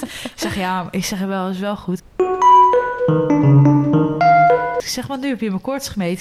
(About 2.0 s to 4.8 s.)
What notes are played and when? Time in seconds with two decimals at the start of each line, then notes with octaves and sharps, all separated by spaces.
2.20 F#4
2.42 B5
2.73 B4
3.08 D#3
3.30 D4
3.43 C#3
3.65 D4
3.93 D#3
4.21 F5
4.50 B4